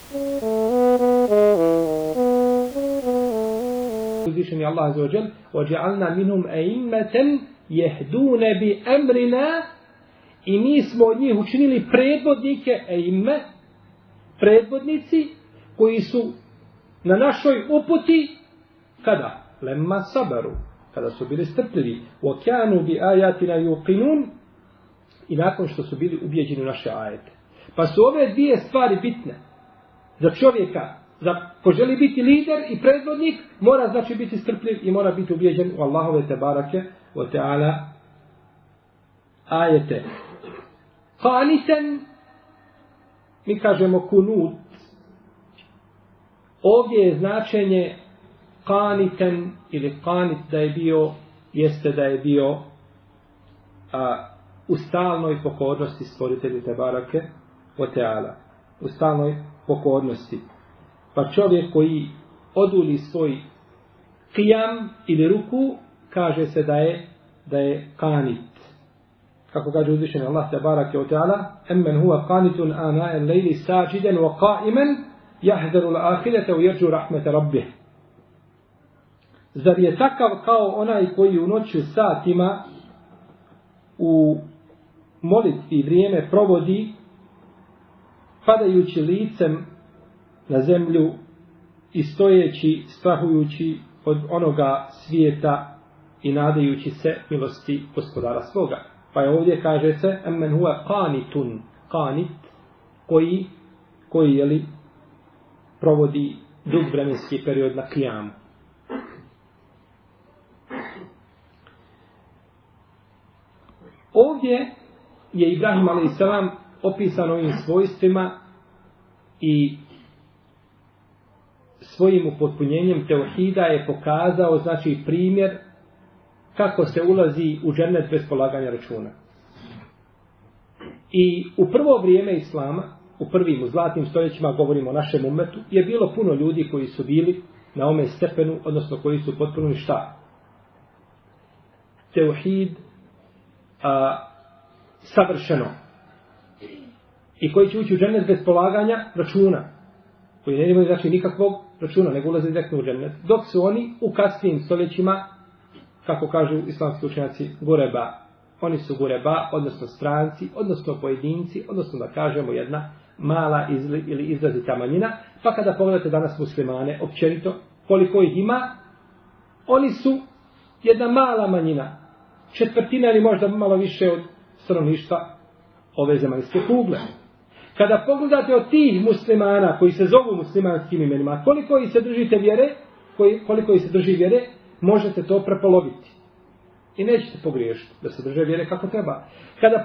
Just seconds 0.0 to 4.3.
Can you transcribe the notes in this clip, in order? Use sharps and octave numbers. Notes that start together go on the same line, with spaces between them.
C#4
A3
B3
B3
G#3
E3
D#3
B3
C#4
B3
A3
B3
A3